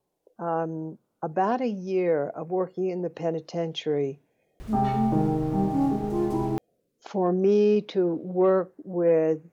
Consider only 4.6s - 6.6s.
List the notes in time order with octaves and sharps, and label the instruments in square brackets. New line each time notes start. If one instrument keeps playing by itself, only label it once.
[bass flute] A3
[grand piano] C3 [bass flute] G#3
[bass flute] A3
[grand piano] D#3 [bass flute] G#3
[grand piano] C3 [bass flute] G3
[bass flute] C#4
[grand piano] G#3
[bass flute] F4
[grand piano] C3 [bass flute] E4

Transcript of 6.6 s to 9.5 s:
for me to work with